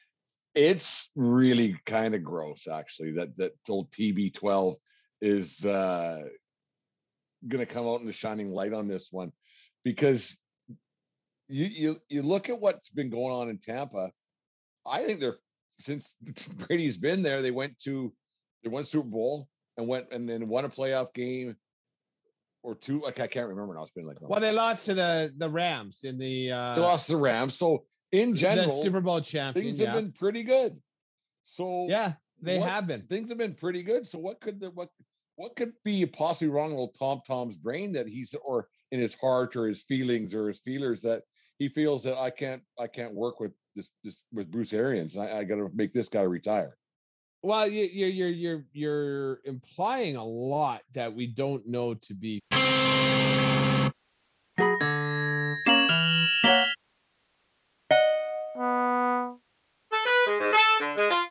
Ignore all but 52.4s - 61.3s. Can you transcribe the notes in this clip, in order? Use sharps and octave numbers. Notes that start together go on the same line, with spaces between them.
C#2 C4
F#3 G#4 B5 A#6
D3 G#6
A#3 C#4 F5 E7 F#7
E3 F6 F7
A#3 C#5 F#5 B6 F#7 G7
D#5 F#5
B3
A4
B4
G#3
G#2
A4
D3
G#3
F4